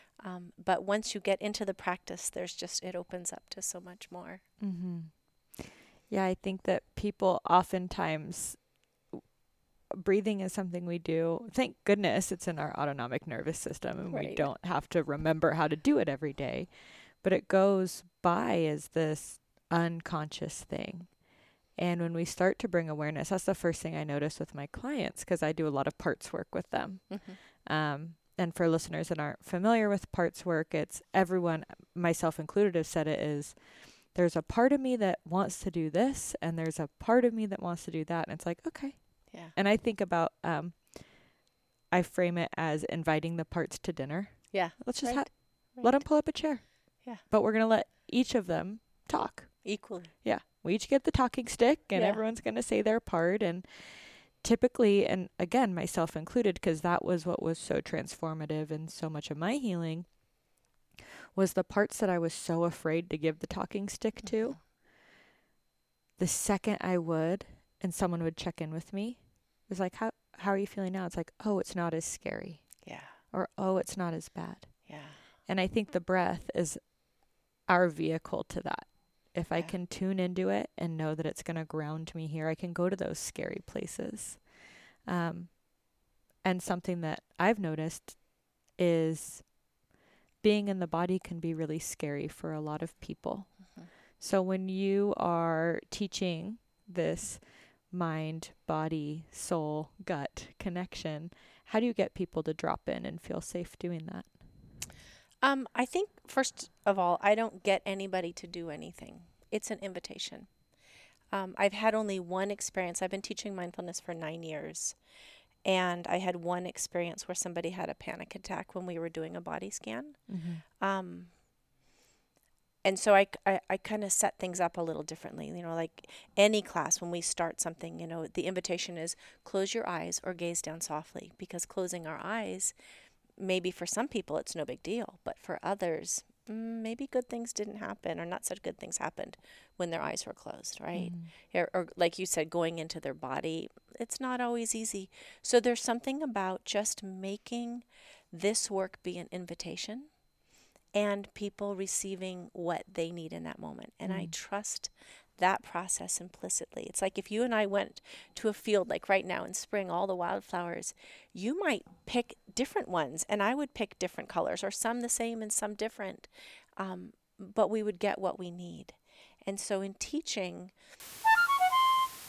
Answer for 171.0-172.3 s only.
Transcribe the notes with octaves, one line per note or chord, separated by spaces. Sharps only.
A5
F6
C#6
F#5
C6